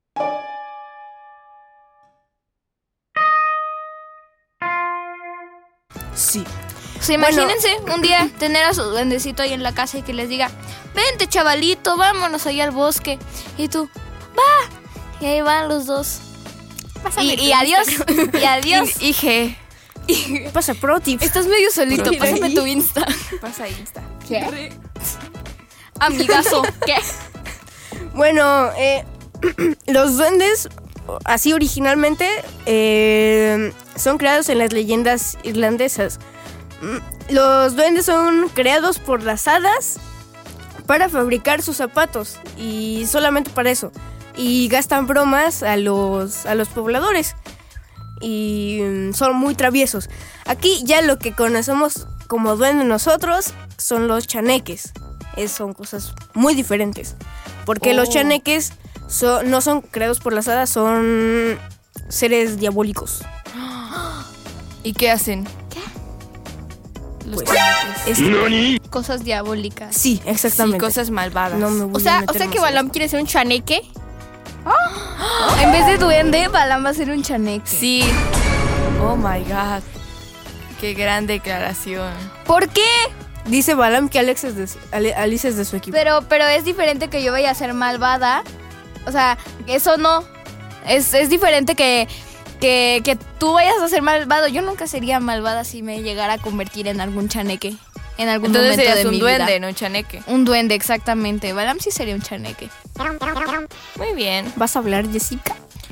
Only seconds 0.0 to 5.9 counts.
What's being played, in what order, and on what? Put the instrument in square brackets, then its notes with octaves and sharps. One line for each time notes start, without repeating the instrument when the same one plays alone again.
[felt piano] D5 G#5
[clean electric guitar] D#5
F4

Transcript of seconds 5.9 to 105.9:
sí. Sea, imagínense un día tener a su duendecito ahí en la casa y que les diga, vente chavalito, vámonos ahí al bosque. Y tú, va. Y ahí van los dos. Y, y adiós. Y adiós. Ige, Pasa pro tips. Estás medio solito, pásame tu Insta. pasa Insta. Amigazo. ¿Qué? Bueno, eh, los duendes, así originalmente, eh, son creados en las leyendas irlandesas. Mm, Los duendes son creados por las hadas para fabricar sus zapatos y solamente para eso. Y gastan bromas a los, a los pobladores y mm, son muy traviesos. Aquí ya lo que conocemos como duendes nosotros son los chaneques. Es- son cosas muy diferentes. Porque los Oh. chaneques no son creados por las hadas, son seres diabólicos. ¿Y qué hacen? Los Pues, chaneques. es- Cosas diabólicas. sí, Sí, exactamente. cosas malvadas. No me voy O sea, o sea que Balam quiere ser un chaneque. En vez de duende, Balam va a ser un chaneque. Sí. Oh my god. Qué gran declaración. ¿Por qué? Dice Balam que Alex es de su, Ale- Alice es de su equipo. Pero, pero es diferente que yo vaya a ser malvada. O sea, eso no. Es, es diferente que, que, que tú vayas a ser malvado. Yo nunca sería malvada si me llegara a convertir en algún chaneque. En algún Entonces momento serías de un mi duende, vida. no un chaneque. Un duende, exactamente. Balam sí sería un chaneque. Muy bien. ¿Vas a hablar, Jessica?